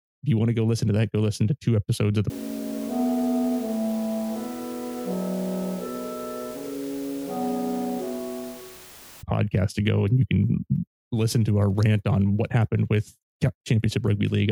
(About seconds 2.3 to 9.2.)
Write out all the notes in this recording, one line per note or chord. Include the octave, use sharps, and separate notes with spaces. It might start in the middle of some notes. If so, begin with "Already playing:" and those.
Already playing: C#2 B2 A3 C#4
F#2 E3 B3 A4
A2 E3 A3
B2 B3 E4 A4
E2 B2 F#3
C#2 B2 B3 A4
C#2 C#3 E3 C#4
E2 C#3 F#3 B3
E3 B3 F#4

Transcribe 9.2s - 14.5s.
podcast ago, and you can listen to our rant on what happened with Championship Rugby League.